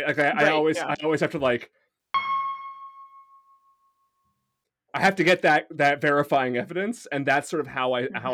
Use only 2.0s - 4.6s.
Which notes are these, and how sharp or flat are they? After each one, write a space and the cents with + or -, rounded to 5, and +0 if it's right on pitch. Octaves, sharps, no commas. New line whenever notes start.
C#6 -30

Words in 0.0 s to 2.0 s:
Like I, I always yeah. I always have to like